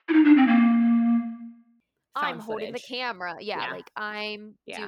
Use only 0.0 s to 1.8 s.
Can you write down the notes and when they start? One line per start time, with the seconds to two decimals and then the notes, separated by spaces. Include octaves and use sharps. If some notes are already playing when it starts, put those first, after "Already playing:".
0.09 E4
0.13 D#4
0.25 D4
0.37 C4
0.48 A#3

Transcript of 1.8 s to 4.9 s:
i'm Found holding the camera yeah, Yeah. like i'm Yeah.